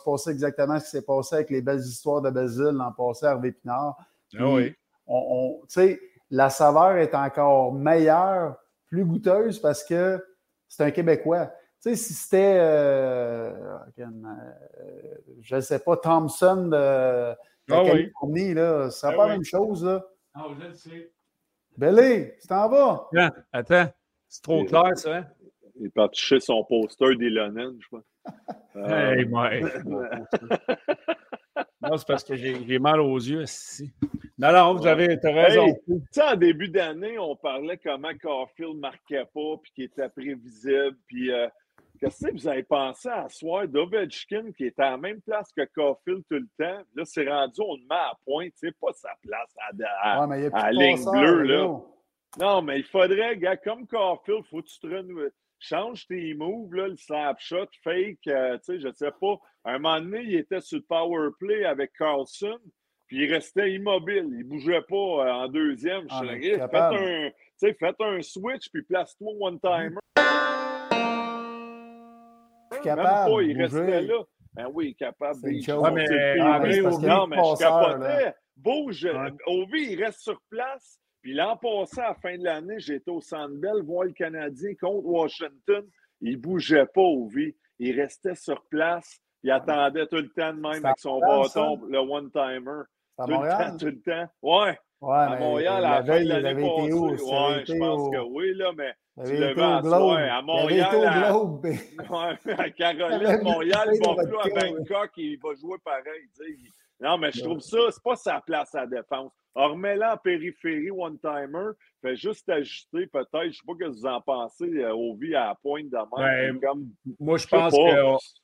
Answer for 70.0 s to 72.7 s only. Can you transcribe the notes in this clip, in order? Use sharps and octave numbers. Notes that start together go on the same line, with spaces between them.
C4 D4
A#3